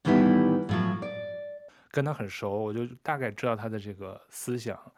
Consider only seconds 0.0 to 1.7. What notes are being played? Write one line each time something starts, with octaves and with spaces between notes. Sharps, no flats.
A2 D#3 E3 G3 B3 E4
A2 F3 F#3
D5